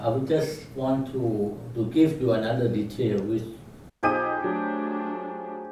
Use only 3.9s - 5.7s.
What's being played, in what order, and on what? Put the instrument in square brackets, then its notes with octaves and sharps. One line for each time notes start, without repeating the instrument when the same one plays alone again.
[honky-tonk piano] B1 D#4 D#7 [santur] F3 G4 G#4
[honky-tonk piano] F#3 [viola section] A3 D4